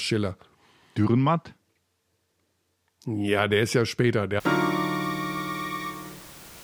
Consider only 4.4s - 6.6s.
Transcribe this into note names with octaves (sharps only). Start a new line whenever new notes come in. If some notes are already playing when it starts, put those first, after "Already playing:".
D3 F#3 D#4 F4 C#6 D6 F6 A#6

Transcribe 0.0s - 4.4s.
Schiller. Dürrenmatt? Ja, der ist ja später, der